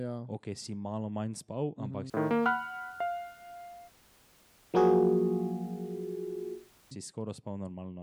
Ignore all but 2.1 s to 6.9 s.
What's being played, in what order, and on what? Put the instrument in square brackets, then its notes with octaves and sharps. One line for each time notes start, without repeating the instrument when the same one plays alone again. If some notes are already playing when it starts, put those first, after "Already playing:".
[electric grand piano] A2 D#3
A#3
F#5 B5 F6 F#6
F5
[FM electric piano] F3 F#3 A#3 F4 F#4 G#4